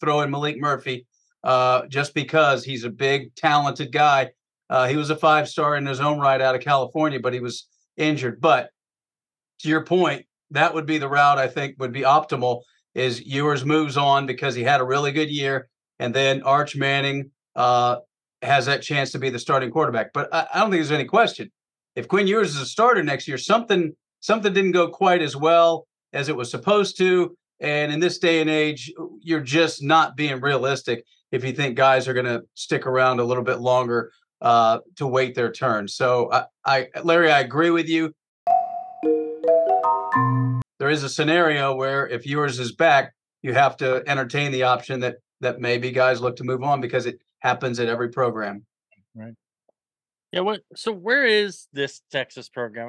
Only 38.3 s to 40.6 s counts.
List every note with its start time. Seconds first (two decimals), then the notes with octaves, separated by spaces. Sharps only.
38.47 F5 F#5
39.03 D#4 A#4
39.44 B4 E5
39.67 G4 F#5
39.83 A#5 C6 D#6
40.12 B2 C4 B5 C6 A6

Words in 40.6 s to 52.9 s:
There is a scenario where if Ewers is back, you have to entertain the option that that maybe guys look to move on because it happens at every program. Right. Yeah. What? So where is this Texas program?